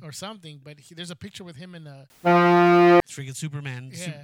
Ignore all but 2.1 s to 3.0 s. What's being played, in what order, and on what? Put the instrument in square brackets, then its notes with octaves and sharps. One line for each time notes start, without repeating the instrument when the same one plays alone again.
[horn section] F3